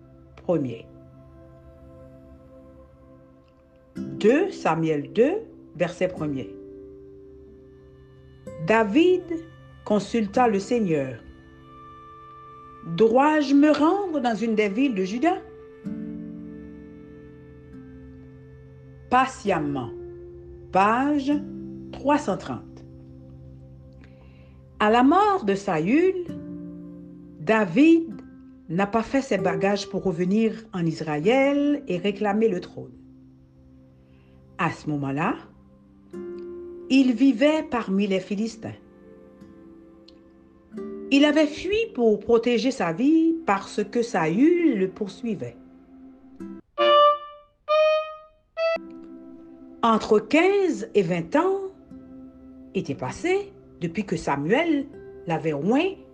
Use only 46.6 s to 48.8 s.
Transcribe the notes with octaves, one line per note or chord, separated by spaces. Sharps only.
F4 D5
D#5
E5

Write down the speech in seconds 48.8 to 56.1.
Entre 15 et 20 ans étaient passés depuis que Samuel l'avait oint